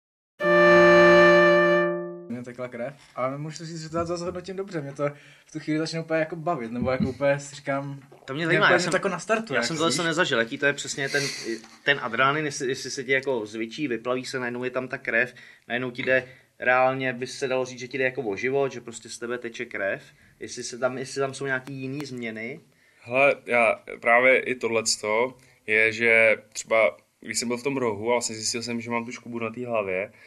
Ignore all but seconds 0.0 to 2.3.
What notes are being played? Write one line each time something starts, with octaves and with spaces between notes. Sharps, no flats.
F3 D5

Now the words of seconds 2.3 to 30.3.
mě tekla krev. Ale můžu říct, že to zase hodnotím dobře, mě to v tu chvíli začne úplně jako bavit, nebo jako úplně si říkám, To mě zajímá, já jsem, to jako nastartuje. já jak jsem to zase nezažil, jaký to je přesně ten, ten adrenalin, jestli, jestli se ti jako zvětší, vyplaví se, najednou je tam ta krev, najednou ti jde, reálně by se dalo říct, že ti jde jako o život, že prostě z tebe teče krev, jestli, se tam, jestli tam jsou nějaký jiný změny, Hele, já právě i tohleto je, že třeba když jsem byl v tom rohu a vlastně zjistil jsem, že mám tu škubu na té hlavě,